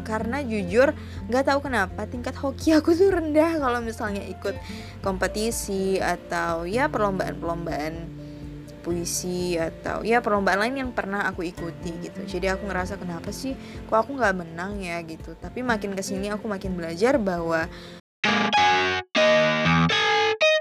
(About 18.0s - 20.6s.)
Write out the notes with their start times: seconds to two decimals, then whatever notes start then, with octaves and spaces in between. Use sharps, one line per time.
18.25 G#3 A#3
18.54 F#4 G#5
19.16 A#3 D#5
19.65 E2
19.90 A4 G#5
20.42 D#5